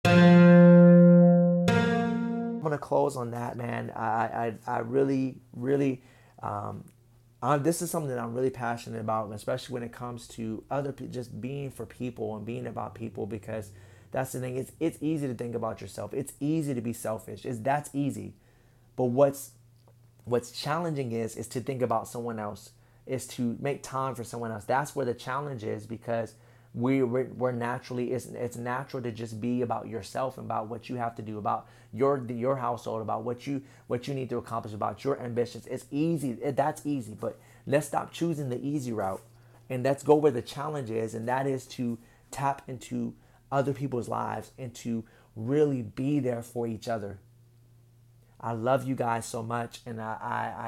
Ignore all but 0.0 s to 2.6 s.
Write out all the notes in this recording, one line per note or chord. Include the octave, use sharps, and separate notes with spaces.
F3
A#3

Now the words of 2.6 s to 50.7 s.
gonna close on that, man. I I, I really really um, I, this is something that I'm really passionate about, especially when it comes to other people, just being for people and being about people because that's the thing. It's it's easy to think about yourself. It's easy to be selfish. It's that's easy. But what's what's challenging is is to think about someone else. Is to make time for someone else. That's where the challenge is because we we're, naturally it's, it's natural to just be about yourself and about what you have to do about your your household about what you what you need to accomplish about your ambitions. It's easy it, that's easy but let's stop choosing the easy route and let's go where the challenge is and that is to tap into other people's lives and to really be there for each other. I love you guys so much and i, I,